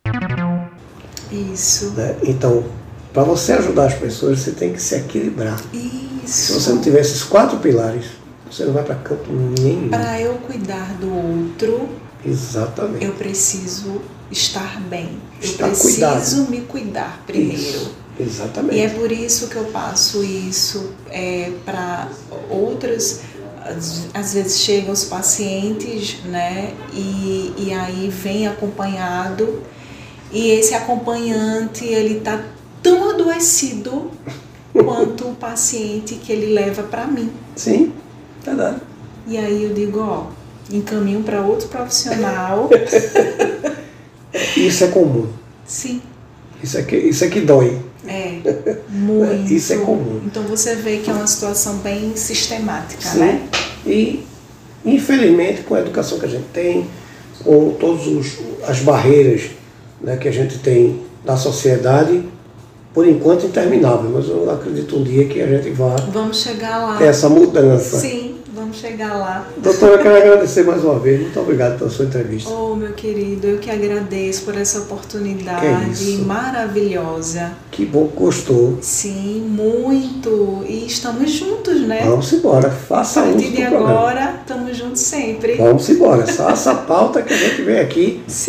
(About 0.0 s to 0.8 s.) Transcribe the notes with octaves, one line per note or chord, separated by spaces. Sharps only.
A2
B3
F#3
B2
F3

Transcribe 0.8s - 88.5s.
Isso. né? Então, para você ajudar as pessoas, você tem que se equilibrar. Se Isso. você não tiver esses quatro pilares, você não vai para canto nenhum. Para eu cuidar do outro, Exatamente. eu preciso estar bem. Eu Estar preciso cuidado. me cuidar primeiro. Isso. Exatamente. E é por isso que eu passo isso é, para outras. Às- vezes chegam os pacientes, né? E, e aí vem acompanhado, e esse acompanhante ele tá tão adoecido quanto o paciente que ele leva para mim. Sim, verdade. E aí eu digo, ó, encaminho para outro profissional. Isso é comum. Sim, Isso é que, isso é que dói. é muito. Isso é comum. Então você vê que é uma situação bem sistemática, Sim. né? E, infelizmente, com a educação que a gente tem, com todas as barreiras né, que a gente tem na sociedade, por enquanto interminável, mas eu acredito um dia que a gente vá Vamos chegar lá. ter essa mudança. Sim, vamos chegar lá. Doutora, eu quero agradecer mais uma vez. Muito obrigado pela sua entrevista. Oh, meu querido, eu que agradeço por essa oportunidade isso. maravilhosa. Que bom que gostou. Sim, muito. E estamos juntos, né? Vamos embora. A Faça uso partir do de programa. agora, estamos juntos sempre. Vamos embora. Só essa pauta que a gente vem aqui